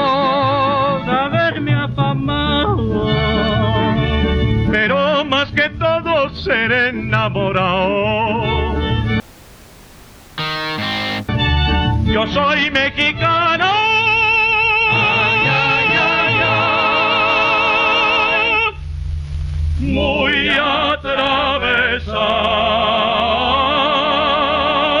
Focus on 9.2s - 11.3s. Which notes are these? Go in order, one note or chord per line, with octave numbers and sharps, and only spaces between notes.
D#3
G#2 C4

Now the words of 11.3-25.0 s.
Yo soy mexicano.